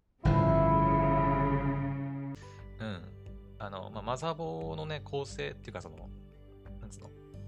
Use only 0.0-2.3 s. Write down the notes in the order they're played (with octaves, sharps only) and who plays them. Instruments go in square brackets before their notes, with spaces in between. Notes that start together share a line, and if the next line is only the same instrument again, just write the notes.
[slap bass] G1 A2 F3 [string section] C#3 [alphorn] E4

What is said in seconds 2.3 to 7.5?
うん。あの、まあ、マザーボーのね、構成っていうか、その、なんつうの、